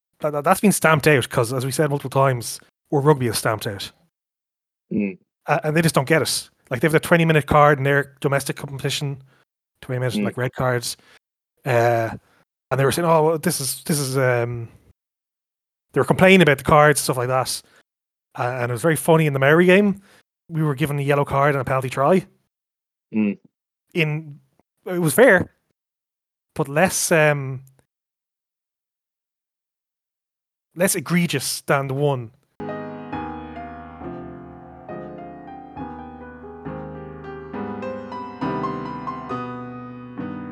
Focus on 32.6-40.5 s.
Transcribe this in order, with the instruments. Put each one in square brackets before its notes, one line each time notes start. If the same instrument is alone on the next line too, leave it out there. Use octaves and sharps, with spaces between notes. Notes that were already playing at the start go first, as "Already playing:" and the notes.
Already playing: [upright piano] G#2 D#3 B3 G#4
D#5
D#2 D#3 B3 G#5
F5
D2 C3 F3
D2 D3 F3 G#3 C4 D#5
F5
G5
D#2 D#3 B3 G#5
G5
B4
G#4
D#2 D#3 G#3 C4 G#4
G4
G4
G#2 G3 B3 G#4
C5
B5
D2 C3 D#3 G3 B3 B5
C6
B5
C6
B2 B3 D#6
G2 D#3 B3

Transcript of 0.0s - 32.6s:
that, that- that's been stamped out because as we said multiple times, or rugby is stamped out, Mm. uh, and they just don't get it. Like they have the twenty minute card in their domestic competition, twenty minutes Mm. like red cards, uh, and they were saying, "Oh, well, this is this is." um They were complaining about the cards and stuff like that, uh, and it was very funny in the Maori game. We were given a yellow card and a penalty try. Mm. In it was fair, but less um less egregious than the one